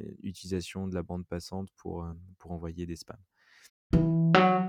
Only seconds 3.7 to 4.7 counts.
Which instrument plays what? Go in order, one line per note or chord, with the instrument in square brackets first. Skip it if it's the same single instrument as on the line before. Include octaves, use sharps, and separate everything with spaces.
[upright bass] E3
F#3